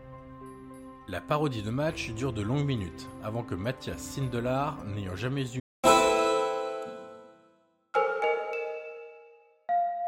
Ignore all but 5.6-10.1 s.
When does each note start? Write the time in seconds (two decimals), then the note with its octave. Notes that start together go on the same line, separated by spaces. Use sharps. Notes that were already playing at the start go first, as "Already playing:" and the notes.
5.84 C4 E4 A4 B4
7.94 A4 A#4 C5 G#5 E6 F6
8.22 A#4 D#5 G#5
8.53 E7
9.69 F5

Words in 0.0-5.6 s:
La parodie de match dure de longues minutes avant que Mathias Sindelar, n'ayant jamais eu